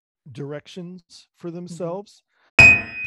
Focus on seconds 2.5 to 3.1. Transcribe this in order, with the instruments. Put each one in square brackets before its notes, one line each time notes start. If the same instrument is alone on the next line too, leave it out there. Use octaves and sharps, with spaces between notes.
[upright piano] D#7